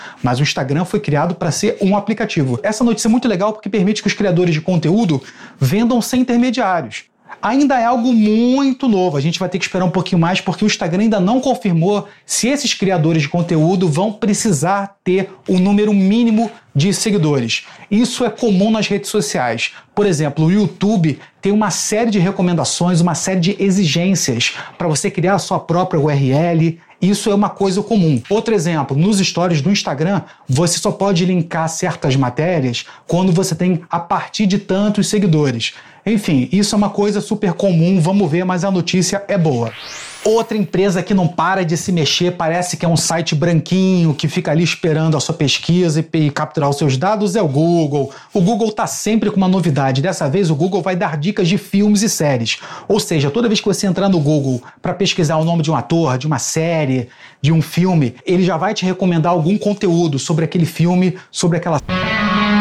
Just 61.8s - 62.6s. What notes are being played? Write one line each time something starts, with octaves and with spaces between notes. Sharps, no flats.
F#3
A3
G#3
F#3
G#3